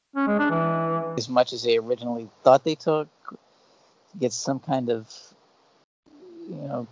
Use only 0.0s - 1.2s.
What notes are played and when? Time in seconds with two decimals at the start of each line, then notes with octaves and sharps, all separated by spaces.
0.16 C#4
0.27 G#3
0.39 D4
0.50 E3